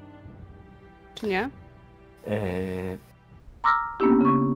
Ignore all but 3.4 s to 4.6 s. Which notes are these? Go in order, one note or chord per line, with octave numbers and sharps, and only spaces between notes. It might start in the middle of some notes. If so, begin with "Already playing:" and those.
A#5 C6 D6 E6 F6 A#6
A#3 B3 C#4 D4 E4 G4
C#3 C#6